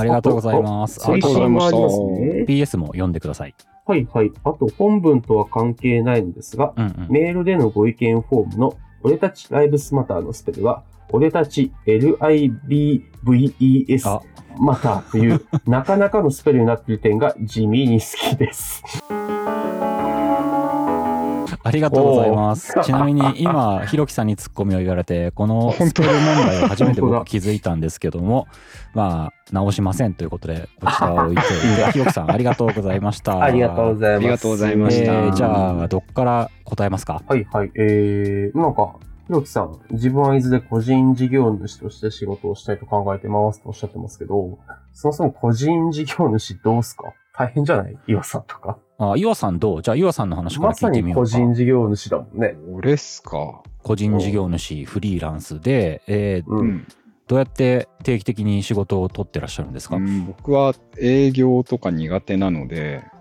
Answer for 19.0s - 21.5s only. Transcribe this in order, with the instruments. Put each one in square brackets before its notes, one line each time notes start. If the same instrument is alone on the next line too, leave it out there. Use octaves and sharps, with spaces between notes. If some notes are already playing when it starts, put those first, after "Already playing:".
Already playing: [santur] D4
[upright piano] G#3
G#3
[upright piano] A3 [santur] D4
[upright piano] F#3
[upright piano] A3 [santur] C#4
[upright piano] D2
[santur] E4
[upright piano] D3
[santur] C#4
[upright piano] D3
[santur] C#4
[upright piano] D3 [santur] C#4
[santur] D4
[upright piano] D3
[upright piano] E2 [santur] G#4 B4
[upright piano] E2
D3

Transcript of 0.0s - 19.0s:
ありがとうございますあと追伸もありますね。PS も読んでください。はいはい。あと本文とは関係ないのですが、うんうん。メールでのご意見フォームの、俺たちライブスマターのスペルは、俺たち LIBVES あ マターという、 なかなかのスペルになっている点が地味に好きです。